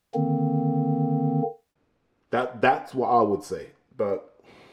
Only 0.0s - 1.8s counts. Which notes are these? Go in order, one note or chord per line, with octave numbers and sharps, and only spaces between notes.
D3 D#3 A#3 C4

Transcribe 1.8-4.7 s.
That that's what I would say. But